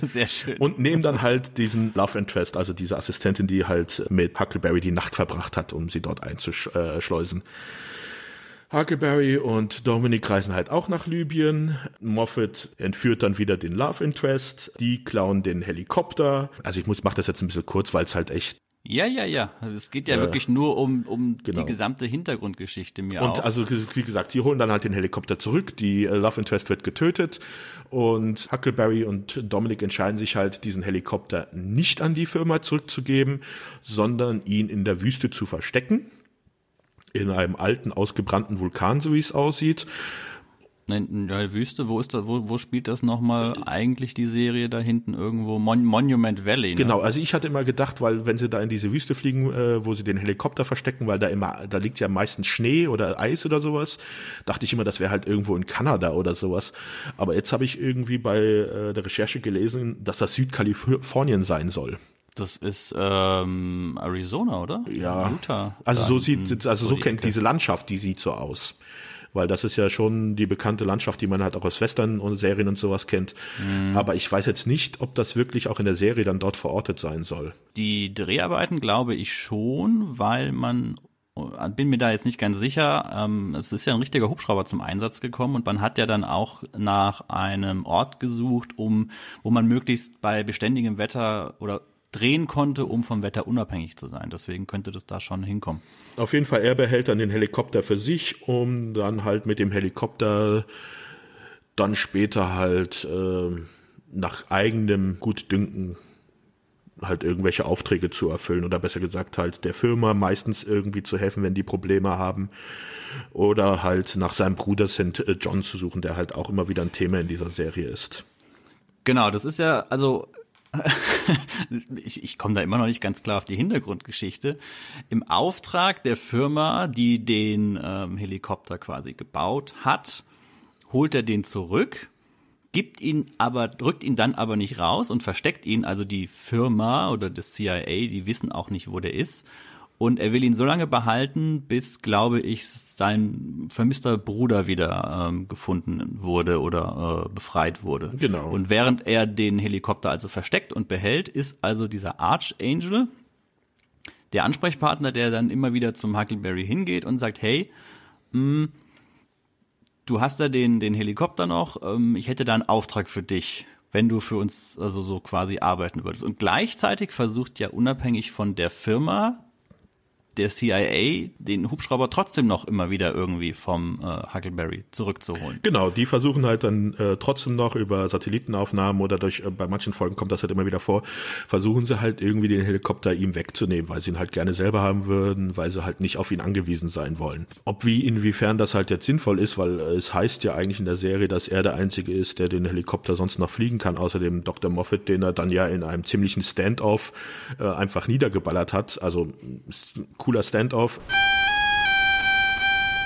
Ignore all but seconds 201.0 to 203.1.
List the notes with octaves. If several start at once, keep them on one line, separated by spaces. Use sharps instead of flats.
G5
G#5
G5
G5
G5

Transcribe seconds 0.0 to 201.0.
Sehr schön. Und nehmen dann halt diesen Love Interest, also diese Assistentin, die halt mit Huckleberry die Nacht verbracht hat, um sie dort einzuschleusen. Huckleberry und Dominic reisen halt auch nach Libyen. Moffat entführt dann wieder den Love Interest. Die klauen den Helikopter. Also ich muss, mach das jetzt ein bisschen kurz, weil es halt echt ja, ja, ja. Es geht ja äh, wirklich nur um, um genau. die gesamte Hintergrundgeschichte mir und auch. Und also wie gesagt, sie holen dann halt den Helikopter zurück, die äh, Love Interest wird getötet und Huckleberry und Dominic entscheiden sich halt, diesen Helikopter nicht an die Firma zurückzugeben, sondern ihn in der Wüste zu verstecken. In einem alten, ausgebrannten Vulkan, so wie es aussieht. Nein, ja, Wüste, wo ist da, wo, wo spielt das nochmal eigentlich die Serie da hinten irgendwo? Mon Monument Valley. Ne? Genau, also ich hatte immer gedacht, weil wenn sie da in diese Wüste fliegen, äh, wo sie den Helikopter verstecken, weil da immer, da liegt ja meistens Schnee oder Eis oder sowas, dachte ich immer, das wäre halt irgendwo in Kanada oder sowas. Aber jetzt habe ich irgendwie bei äh, der Recherche gelesen, dass das Südkalifornien sein soll. Das ist ähm, Arizona, oder? Ja. Utah. Also so sieht, also so kennt diese Landschaft, die sieht so aus weil das ist ja schon die bekannte Landschaft, die man halt auch aus Western und Serien und sowas kennt. Mhm. Aber ich weiß jetzt nicht, ob das wirklich auch in der Serie dann dort verortet sein soll. Die Dreharbeiten glaube ich schon, weil man bin mir da jetzt nicht ganz sicher. Ähm, es ist ja ein richtiger Hubschrauber zum Einsatz gekommen und man hat ja dann auch nach einem Ort gesucht, um, wo man möglichst bei beständigem Wetter oder drehen konnte, um vom Wetter unabhängig zu sein. Deswegen könnte das da schon hinkommen. Auf jeden Fall, er behält dann den Helikopter für sich, um dann halt mit dem Helikopter dann später halt äh, nach eigenem Gutdünken halt irgendwelche Aufträge zu erfüllen oder besser gesagt halt der Firma meistens irgendwie zu helfen, wenn die Probleme haben oder halt nach seinem Bruder St. John zu suchen, der halt auch immer wieder ein Thema in dieser Serie ist. Genau, das ist ja, also ich, ich komme da immer noch nicht ganz klar auf die Hintergrundgeschichte. Im Auftrag der Firma, die den ähm, Helikopter quasi gebaut hat, holt er den zurück, gibt ihn aber, drückt ihn dann aber nicht raus und versteckt ihn. Also die Firma oder das CIA, die wissen auch nicht, wo der ist und er will ihn so lange behalten, bis, glaube ich, sein vermisster Bruder wieder ähm, gefunden wurde oder äh, befreit wurde. Genau. Und während er den Helikopter also versteckt und behält, ist also dieser Archangel der Ansprechpartner, der dann immer wieder zum Huckleberry hingeht und sagt, hey, mh, hm, du hast da den, den Helikopter noch, ähm, ich hätte da einen Auftrag für dich, wenn du für uns also so quasi arbeiten würdest. Und gleichzeitig versucht ja unabhängig von der Firma der CIA den Hubschrauber trotzdem noch immer wieder irgendwie vom äh, Huckleberry zurückzuholen. Genau, die versuchen halt dann äh, trotzdem noch über Satellitenaufnahmen oder durch, äh, bei manchen Folgen kommt das halt immer wieder vor, versuchen sie halt irgendwie den Helikopter ihm wegzunehmen, weil sie ihn halt gerne selber haben würden, weil sie halt nicht auf ihn angewiesen sein wollen. Ob wie, inwiefern das halt jetzt sinnvoll ist, weil äh, es heißt ja eigentlich in der Serie, dass er der Einzige ist, der den Helikopter sonst noch fliegen kann, außerdem Dr. Moffat, den er dann ja in einem ziemlichen Standoff äh, einfach niedergeballert hat, also cooler Standoff.